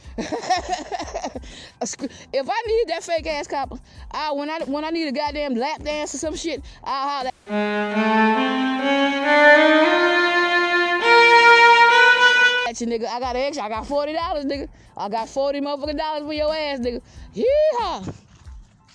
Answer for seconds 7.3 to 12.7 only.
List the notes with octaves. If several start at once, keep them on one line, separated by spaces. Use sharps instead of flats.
G#3
A3
C4
C#4
D4
D#4
F4
A#4
B4
B4